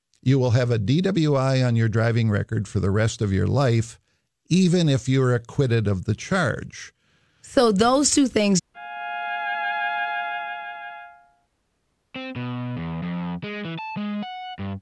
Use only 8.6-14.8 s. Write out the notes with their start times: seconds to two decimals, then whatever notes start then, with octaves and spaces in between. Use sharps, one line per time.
8.80 F5 G#5
12.16 C4
12.36 B2
12.77 E2
13.03 F2
13.44 G#3
13.65 E3
13.79 A5
13.97 G#3
14.23 F#5
14.59 G2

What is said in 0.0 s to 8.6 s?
you will have a DWI on your driving record for the rest of your life, even if you're acquitted of the charge. So those two things